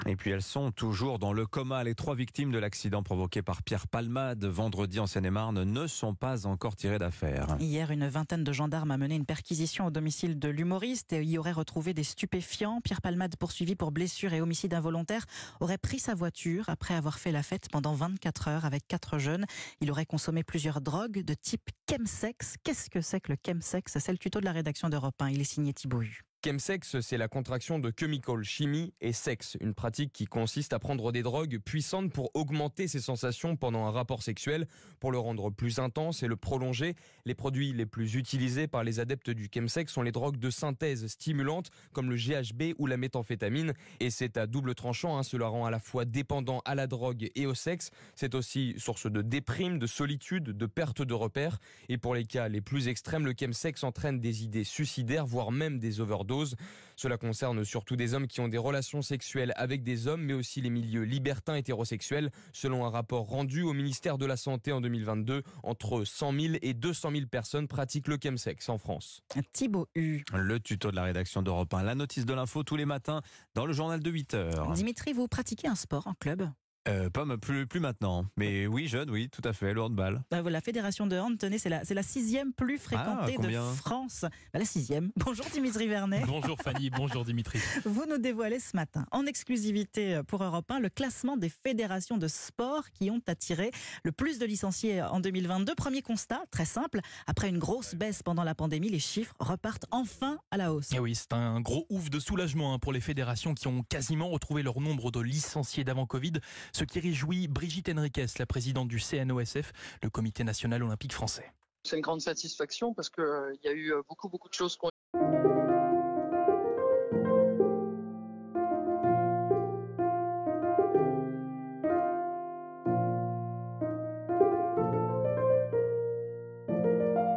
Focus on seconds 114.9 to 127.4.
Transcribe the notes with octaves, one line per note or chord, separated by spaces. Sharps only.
F4
C3 D#3 D#4
D#4
G4
D#4
F4
F4
D#4
F4
G4
A#4
C5
A#4
A2 F3 A#4
C5
A#4
G4
F4
D#4
F4
A#2 F3 F4
G4
F4
D#4
F4
G4
C3 D#3 G4
D#4
F4
A#2 F3 F4
D#4
F4
G4
F4
A#2 F3 A4
A4
C5
D5
C5
D5
A#4
A2 F3 D5
A#4
D5
F5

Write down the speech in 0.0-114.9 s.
Et puis elles sont toujours dans le coma. Les trois victimes de l'accident provoqué par Pierre Palmade vendredi en Seine-et-Marne ne sont pas encore tirées d'affaire. Hier, une vingtaine de gendarmes a mené une perquisition au domicile de l'humoriste et y aurait retrouvé des stupéfiants. Pierre Palmade, poursuivi pour blessure et homicide involontaire, aurait pris sa voiture après avoir fait la fête pendant 24 heures avec quatre jeunes. Il aurait consommé plusieurs drogues de type chemsex. Qu'est-ce que c'est que le chemsex? C'est le tuto de la rédaction d'Europe 1. Il est signé Thibaut. Chemsex, c'est la contraction de chemical, chimie et sexe, une pratique qui consiste à prendre des drogues puissantes pour augmenter ses sensations pendant un rapport sexuel, pour le rendre plus intense et le prolonger. Les produits les plus utilisés par les adeptes du chemsex sont les drogues de synthèse stimulantes comme le GHB ou la méthamphétamine. Et c'est à double tranchant, hein, cela rend à la fois dépendant à la drogue et au sexe. C'est aussi source de déprime, de solitude, de perte de repères. Et pour les cas les plus extrêmes, le chemsex entraîne des idées suicidaires, voire même des overdoses. Cela concerne surtout des hommes qui ont des relations sexuelles avec des hommes, mais aussi les milieux libertins hétérosexuels. Selon un rapport rendu au ministère de la Santé en 2022, entre 100 000 et 200 000 personnes pratiquent le chemsex en France. Thibaut Hu. Le tuto de la rédaction d'Europe 1, la notice de l'info tous les matins dans le journal de 8 heures. Dimitri, vous pratiquez un sport en club? Euh, pas plus, plus maintenant, mais oui, jeune, oui, tout à fait, le handball. Bah, la fédération de hand, tenez, c'est la, c'est la sixième plus fréquentée Ah, de combien France. Bah, la sixième. Bonjour Dimitri Vernet. Bonjour Fanny, bonjour Dimitri. Vous nous dévoilez ce matin, en exclusivité pour Europe 1, le classement des fédérations de sport qui ont attiré le plus de licenciés en 2022. Premier constat, très simple, après une grosse baisse pendant la pandémie, les chiffres repartent enfin à la hausse. Et oui, c'est un gros ouf de soulagement hein, pour les fédérations qui ont quasiment retrouvé leur nombre de licenciés d'avant Covid, ce qui réjouit Brigitte Henriquez, la présidente du CNOSF, le Comité national olympique français. C'est une grande satisfaction parce qu'il y a eu beaucoup beaucoup de choses qui ont